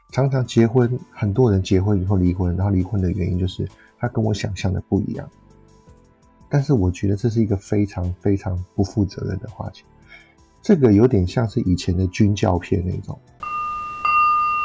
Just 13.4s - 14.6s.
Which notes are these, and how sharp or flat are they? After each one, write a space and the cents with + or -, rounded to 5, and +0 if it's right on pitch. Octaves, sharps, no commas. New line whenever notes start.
D#6 -45
D#6 -45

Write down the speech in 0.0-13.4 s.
常常结婚，很多人结婚以后离婚，然后离婚的原因就是他跟我想象的不一样。但是我觉得这是一个非常非常不负责任的话题。这个有点像是以前的军教片那种，